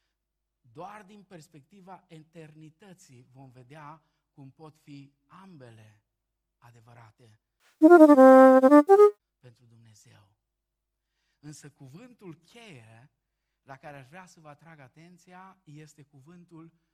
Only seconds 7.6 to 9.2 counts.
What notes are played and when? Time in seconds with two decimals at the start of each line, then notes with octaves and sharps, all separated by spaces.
7.82 D#4
7.89 F4
7.99 D#4
8.07 D4
8.16 C4
8.62 C4
8.70 D4
8.88 G4
8.97 G#4